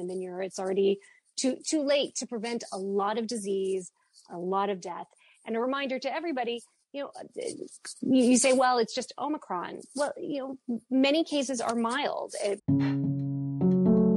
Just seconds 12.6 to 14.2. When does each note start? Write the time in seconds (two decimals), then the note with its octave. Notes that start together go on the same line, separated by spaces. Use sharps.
12.68 C#3
13.04 C#3
13.61 F#3
13.85 A3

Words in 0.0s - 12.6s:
And then you're, it's already too, too late to prevent a lot of disease, a lot of death. And a reminder to everybody, you know, you say, well, it's just Omicron. Well, you know, many cases are mild.